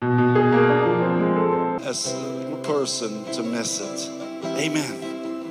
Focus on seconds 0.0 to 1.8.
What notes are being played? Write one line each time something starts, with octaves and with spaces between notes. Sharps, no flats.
B2
B2
G#4
A#3
D4
F3
C4
G#3
A4
C4